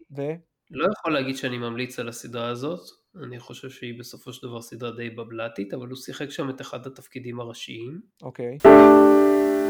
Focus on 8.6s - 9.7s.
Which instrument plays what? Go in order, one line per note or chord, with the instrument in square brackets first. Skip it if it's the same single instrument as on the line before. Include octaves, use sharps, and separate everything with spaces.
[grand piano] A3 D4 G4 E5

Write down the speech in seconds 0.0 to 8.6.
ו? לא יכול להגיד שאני ממליץ על הסדרה הזאת, אני חושב שהיא בסופו של דבר סדרה די בבלטית, אבל הוא שיחק שם את אחד התפקידים הראשיים. אוקיי.